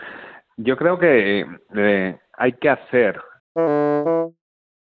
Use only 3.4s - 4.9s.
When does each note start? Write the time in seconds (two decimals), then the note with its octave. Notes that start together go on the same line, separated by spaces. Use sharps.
3.56 E3
3.67 D3
4.05 E3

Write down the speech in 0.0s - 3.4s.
Yo creo que eh, hay que hacer